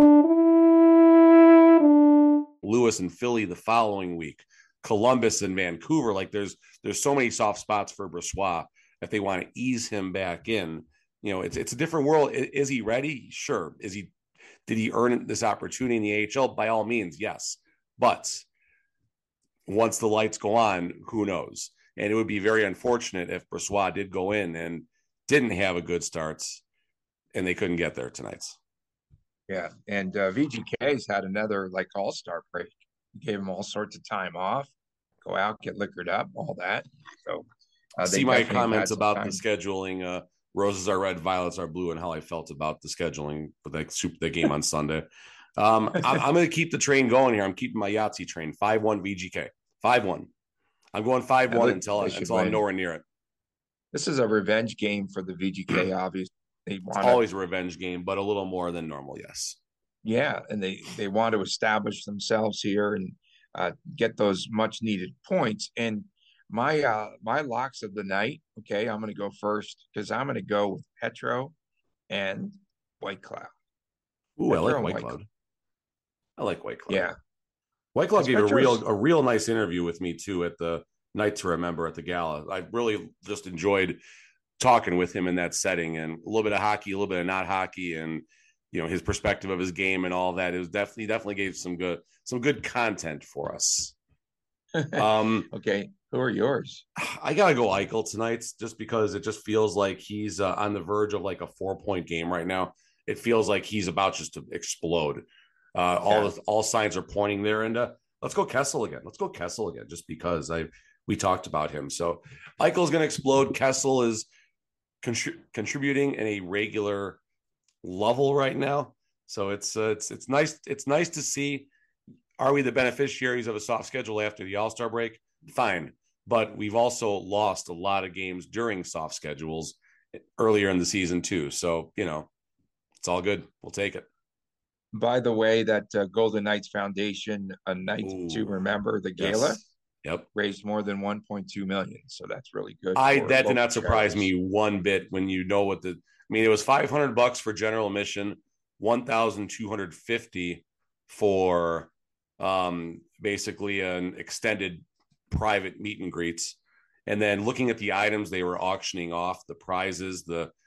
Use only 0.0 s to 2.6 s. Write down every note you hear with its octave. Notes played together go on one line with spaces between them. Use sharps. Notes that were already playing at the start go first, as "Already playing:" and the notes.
Already playing: D4
E4
D4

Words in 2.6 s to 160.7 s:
Louis and Philly the following week, Columbus and Vancouver. Like there's there's so many soft spots for Brossoit if they want to ease him back in. You know, it's it's a different world. Is he ready? Sure. Is he? Did he earn this opportunity in the AHL? By all means, yes. But once the lights go on, who knows? And it would be very unfortunate if Brossoit did go in and didn't have a good start and they couldn't get there tonight. Yeah. And uh, VGK's had another like all star break. He gave him all sorts of time off, go out, get liquored up, all that. So uh, see my comments about the scheduling uh, roses are red, violets are blue, and how I felt about the scheduling for the game on Sunday. Um, I'm, I'm going to keep the train going here. I'm keeping my Yahtzee train five one VGK five one. I'm going five one until until I'm nowhere near it. This is a revenge game for the VGK. Obviously, they want always a revenge game, but a little more than normal. Yes. Yeah, and they they want to establish themselves here and uh, get those much needed points. And my uh, my locks of the night. Okay, I'm going to go first because I'm going to go with Petro and Whitecloud. Ooh, Petro I like White, Whitecloud. Cloud. I like Whitecloud. Yeah, Whitecloud gave Petro's... a real a real nice interview with me too at the night to remember at the gala. I really just enjoyed talking with him in that setting and a little bit of hockey, a little bit of not hockey, and you know his perspective of his game and all that. It was definitely definitely gave some good some good content for us. Um, okay, who are yours? I gotta go Eichel tonight, just because it just feels like he's uh, on the verge of like a four point game right now. It feels like he's about just to explode. Uh, yeah. All all signs are pointing there, and uh, let's go Kessel again. Let's go Kessel again, just because I we talked about him. So Eichel's going to explode. Kessel is contri- contributing in a regular level right now. So it's uh, it's it's nice it's nice to see. Are we the beneficiaries of a soft schedule after the All Star break? Fine, but we've also lost a lot of games during soft schedules earlier in the season too. So you know, it's all good. We'll take it. By the way, that uh, Golden Knights Foundation, a night Ooh, to remember the gala. Yes. Yep. Raised more than 1.2 million. So that's really good. I that did not surprise charities. me one bit when you know what the I mean, it was 500 bucks for general admission, 1,250 for um, basically an extended private meet and greets. And then looking at the items they were auctioning off, the prizes, the